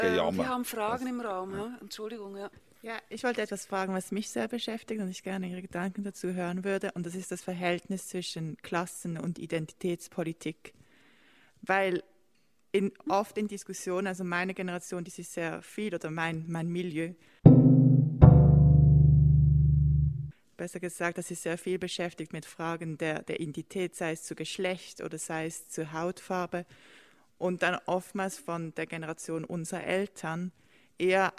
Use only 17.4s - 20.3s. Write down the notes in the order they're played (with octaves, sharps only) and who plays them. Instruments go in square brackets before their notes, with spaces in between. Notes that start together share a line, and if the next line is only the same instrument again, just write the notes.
[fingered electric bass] C3 D#3 B3 C4
D2 B2 D3 F3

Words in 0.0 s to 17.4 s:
Gejammer. Äh, wir haben Fragen das, im Raum. Ja. Entschuldigung, ja. Ja, ich wollte etwas fragen, was mich sehr beschäftigt und ich gerne Ihre Gedanken dazu hören würde. Und das ist das Verhältnis zwischen Klassen- und Identitätspolitik. Weil in, oft in Diskussionen, also meine Generation, die sich sehr viel, oder mein, mein Milieu,